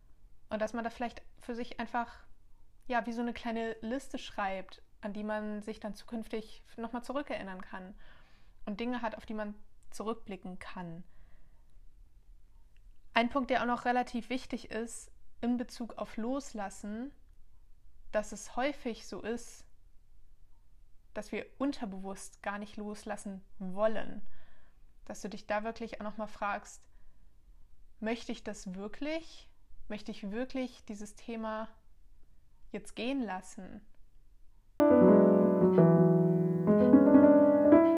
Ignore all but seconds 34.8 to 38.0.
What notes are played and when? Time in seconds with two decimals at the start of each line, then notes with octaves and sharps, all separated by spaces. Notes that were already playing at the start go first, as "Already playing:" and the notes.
Already playing: D4 E4
34.90 B3
35.01 F#3
35.08 G#3
35.43 G#3
35.61 F#3
35.78 E3
35.96 F#3
36.67 G#3
36.80 B3
36.93 C#4
37.06 D4
37.14 C#4
37.23 D4
37.64 D4
37.72 E4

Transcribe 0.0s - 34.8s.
Und dass man da vielleicht für sich einfach, ja, wie so eine kleine Liste schreibt, an die man sich dann zukünftig nochmal zurückerinnern kann und Dinge hat, auf die man zurückblicken kann. Ein Punkt, der auch noch relativ wichtig ist in Bezug auf Loslassen, dass es häufig so ist, dass wir unterbewusst gar nicht loslassen wollen. Dass du dich da wirklich auch nochmal fragst, möchte ich das wirklich? Möchte ich wirklich dieses Thema jetzt gehen lassen?